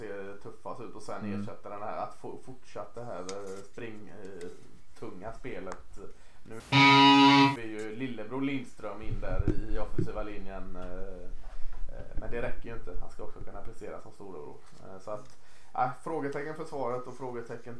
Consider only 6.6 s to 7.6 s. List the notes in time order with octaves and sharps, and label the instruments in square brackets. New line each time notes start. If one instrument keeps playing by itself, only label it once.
[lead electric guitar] C#3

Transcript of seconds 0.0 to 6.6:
ser tuffast ut och sen Mm. ersätta den här att få fortsatt det här spring eh, tunga spelet. Nu